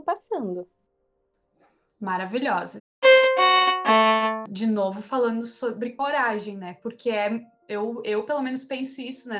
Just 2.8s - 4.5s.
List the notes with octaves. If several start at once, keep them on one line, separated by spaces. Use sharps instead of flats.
C5
F#4
A3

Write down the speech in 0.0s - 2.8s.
passando. Maravilhosa.